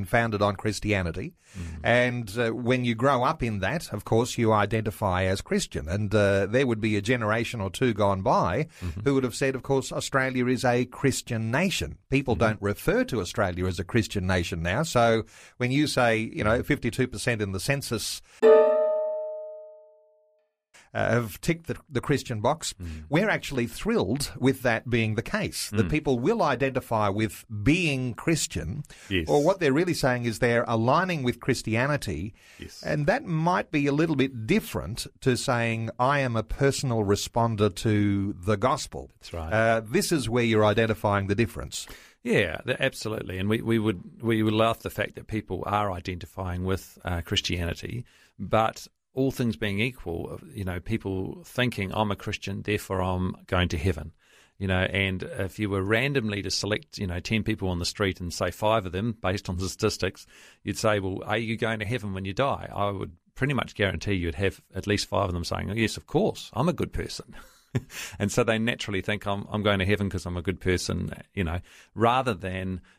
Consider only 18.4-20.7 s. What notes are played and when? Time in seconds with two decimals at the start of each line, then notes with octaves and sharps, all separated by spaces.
18.42 A4 D5 D#5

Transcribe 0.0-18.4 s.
founded on Christianity. Mm. And uh, when you grow up in that, of course, you identify as Christian. And uh, there would be a generation or two gone by mm-hmm. who would have said, of course, Australia is a Christian nation. People mm-hmm. don't refer to Australia as a Christian nation now. So when you say, you know, 52% in the census